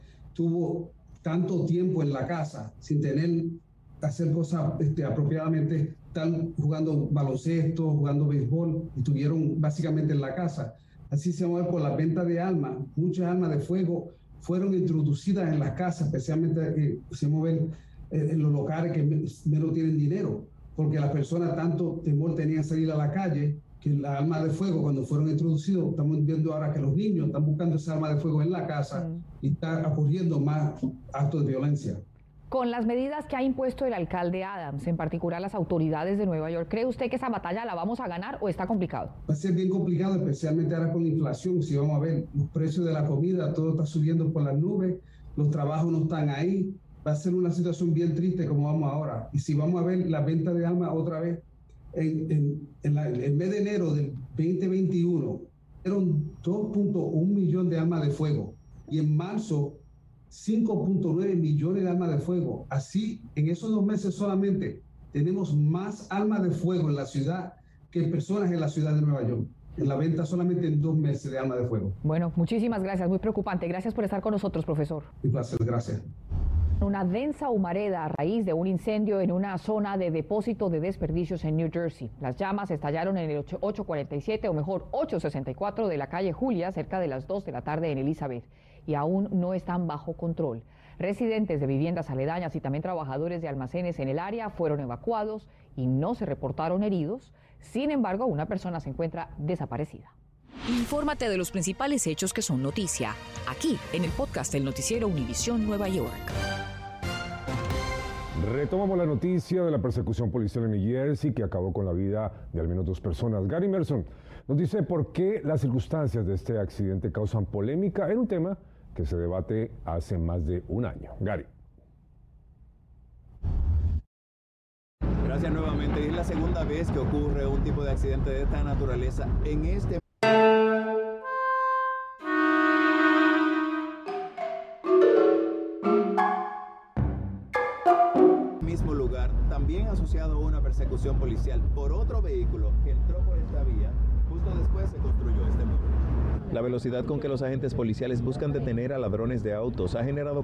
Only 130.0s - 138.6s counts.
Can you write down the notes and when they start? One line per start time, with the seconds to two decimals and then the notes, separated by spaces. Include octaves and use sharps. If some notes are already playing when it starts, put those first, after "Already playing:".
130.23 A3
131.24 C5
132.24 D#4 E4 F#4
134.06 G4 F#5
134.37 E5 F5
134.84 E4 F#4 E5
135.01 G4 A4 A#4 C#5 D5
135.16 E4 G#4 F#5
135.83 G3 A3 F4 G#4 F5
136.18 F#5 G#5 C6 C#6 G#6
136.97 C2 G2
137.54 B4 G#5 D6 G#6 A6 C7
137.86 F4 F5 B5 D6
138.14 F#3 C4 D#4 F#4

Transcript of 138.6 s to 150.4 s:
mismo lugar, también asociado a una persecución policial por otro vehículo que entró por esta vía. Justo después se construyó este. La velocidad con que los agentes policiales buscan detener a ladrones de autos ha generado